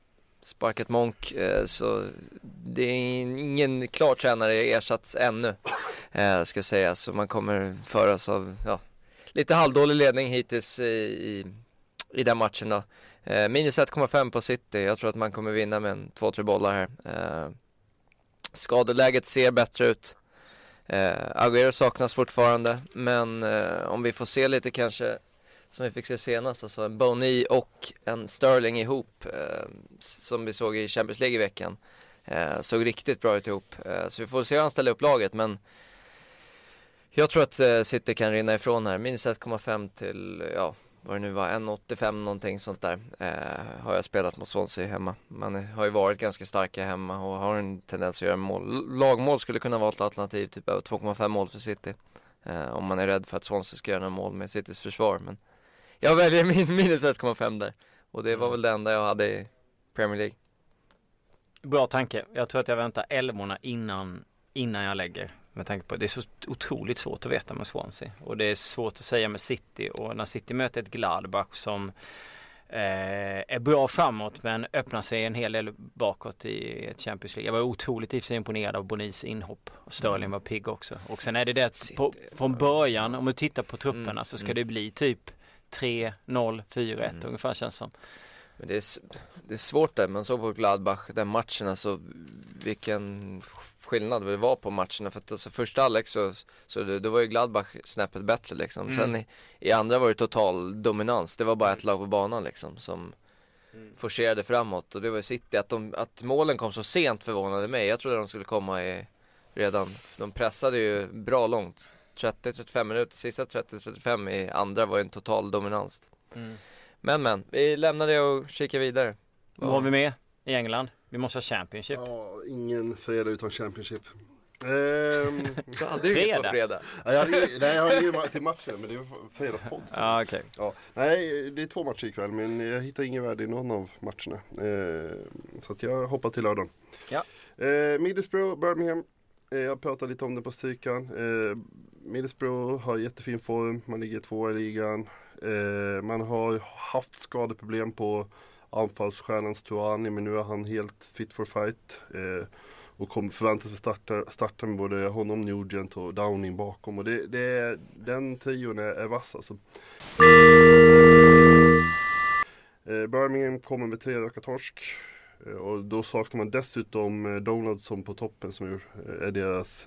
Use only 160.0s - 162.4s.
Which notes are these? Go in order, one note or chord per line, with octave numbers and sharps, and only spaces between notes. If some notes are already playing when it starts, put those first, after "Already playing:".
E2 A#4 D6 A6 B6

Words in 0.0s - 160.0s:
sparkat Monk eh, så det är ingen klar tränare ersatt ännu. Eh, ska ska säga Så man kommer föras av ja, lite halvdålig ledning hittills i, i, i den matchen då. Minus 1,5 på City. Jag tror att man kommer vinna med en 2-3 bollar här. Skadeläget ser bättre ut. Eh, Aguero saknas fortfarande. Men eh, om vi får se lite kanske som vi fick se senast, alltså en Boni och en Sterling ihop eh, som vi såg i Champions League i veckan. Eh, såg riktigt bra ut ihop. Eh, så vi får se hur han ställer upp laget men jag tror att eh, City kan rinna ifrån här. Minus 1,5 till, ja, vad det nu var, 1,85 någonting sånt där. Eh, har jag spelat mot Swansea hemma. Man har ju varit ganska starka hemma och har en tendens att göra mål. Lagmål skulle kunna vara ett alternativ, typ över 2,5 mål för City. Eh, om man är rädd för att Swansea ska göra några mål med Citys försvar. Men jag väljer min minus 1,5 där. Och det var väl det enda jag hade i Premier League. Bra tanke. Jag tror att jag väntar älvorna innan, innan jag lägger. Med tanke på det är så otroligt svårt att veta med Swansea. Och det är svårt att säga med City. Och när City möter ett Gladbach som eh, är bra framåt men öppnar sig en hel del bakåt i ett Champions League. Jag var otroligt i imponerad av Bonis inhopp. Och Sterling var pigg också. Och sen är det det att på, från början om du tittar på trupperna Mm, så ska mm. det bli typ 3, 0, 4, 1 ungefär känns som. Men det är, det är svårt där, man såg på Gladbach, den matchen alltså vilken skillnad det var på matcherna. För att alltså, första halvlek så, så det, det var ju Gladbach snäppet bättre liksom. Mm. Sen i, i andra var det total dominans. Det var bara ett lag på banan liksom som, forcerade framåt och det var City. Att, de, att målen kom så sent förvånade mig. Jag trodde de skulle komma i redan, de pressade ju bra långt. 30-35 minuter, sista 30-35 i andra var ju en total dominans. Mm. Men men, vi lämnar det och kikar vidare. Vad har vi med i England? Vi måste ha Championship. Ja, ingen fredag utan Championship. Ehm, Du hade ju på Fredag. nej, jag hade, nej, jag har ingen ma- till matchen men det är fredagspodd. Ja, okej. Ja, nej, det är två matcher ikväll men jag hittar ingen värde i någon av matcherna. Eh, så att jag hoppar till lördagen. Ja. Eh, Middlesbrough, Birmingham. Eh, jag pratade lite om det på strykan. Eh, Middlesbrough har jättefin form, man ligger tvåa i ligan. Eh, man har haft skadeproblem på anfallsstjärnan Stuani men nu är han helt fit for fight. Eh, och kommer förväntas starta, starta med både honom, Nugent och Downing bakom. Och det, det är, den trion är, är vass alltså.